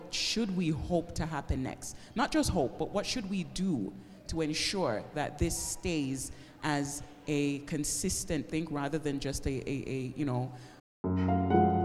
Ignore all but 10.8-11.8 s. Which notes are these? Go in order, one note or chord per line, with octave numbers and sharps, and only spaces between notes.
F#2
F5
F3 G#3 F#5